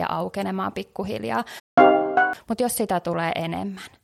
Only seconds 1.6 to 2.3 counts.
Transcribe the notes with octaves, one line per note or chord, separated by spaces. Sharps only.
C4 D#4 G4 F5
F#5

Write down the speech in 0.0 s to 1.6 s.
ja aukenemaan pikkuhiljaa.